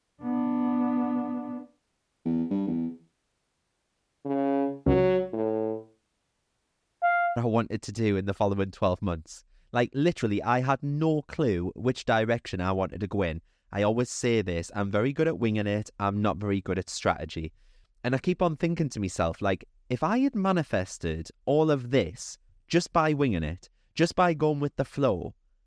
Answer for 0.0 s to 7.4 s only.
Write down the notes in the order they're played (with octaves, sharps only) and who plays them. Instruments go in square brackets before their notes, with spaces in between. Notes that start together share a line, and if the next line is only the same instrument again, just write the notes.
[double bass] B3 D4
[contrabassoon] E2
G2
E2
[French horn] C#3
[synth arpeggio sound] C#2 [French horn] F#3
[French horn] A2
[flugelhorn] F5